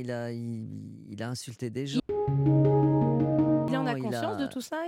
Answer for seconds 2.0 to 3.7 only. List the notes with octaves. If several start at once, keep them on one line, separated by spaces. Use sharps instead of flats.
G#4
C#3
D#4
G#4
D#4
A#3
D#4
D#4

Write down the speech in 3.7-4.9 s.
Il en a conscience a- de tout ça?